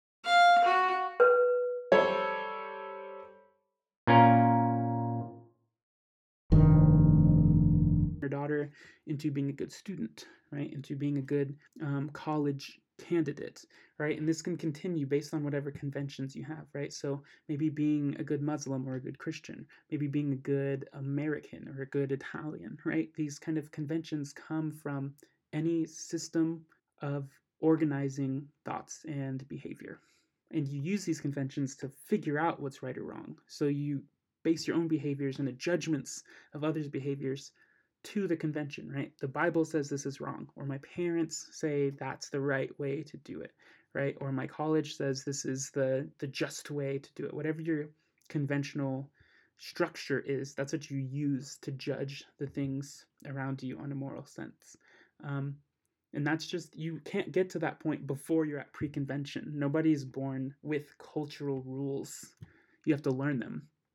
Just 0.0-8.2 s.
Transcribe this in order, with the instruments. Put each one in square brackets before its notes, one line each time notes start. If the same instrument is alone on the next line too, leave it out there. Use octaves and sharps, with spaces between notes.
[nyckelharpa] F5
F#4
[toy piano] B4
[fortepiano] G3 A4 C5 C#5
[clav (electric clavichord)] A#2 C#4 F4 A#4
[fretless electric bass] F1 G2 D#3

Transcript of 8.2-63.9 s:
or daughter into being a good student, right? Into being a good um, college candidate, right? And this can continue based on whatever conventions you have, right? So maybe being a good Muslim or a good Christian, maybe being a good American or a good Italian, right? These kind of conventions come from any system of organizing thoughts and behavior and you use these conventions to figure out what's right or wrong. So you base your own behaviors and the judgments of others' behaviors to the convention, right? The Bible says this is wrong, or my parents say that's the right way to do it, right? Or my college says this is the the just way to do it. Whatever your conventional structure is, that's what you use to judge the things around you on a moral sense. Um, and that's just, you can't get to that point before you're at pre convention. Nobody's born with cultural rules. You have to learn them.